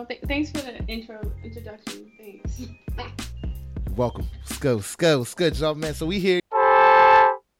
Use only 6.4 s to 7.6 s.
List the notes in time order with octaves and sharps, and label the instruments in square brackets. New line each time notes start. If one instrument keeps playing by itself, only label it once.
[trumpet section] G4 A4 C5 G#5 A5 B5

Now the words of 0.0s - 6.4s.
Th- thanks for the intro introduction. Thanks. welcome. Let's go, let's go, let's go, y'all, man. So we here.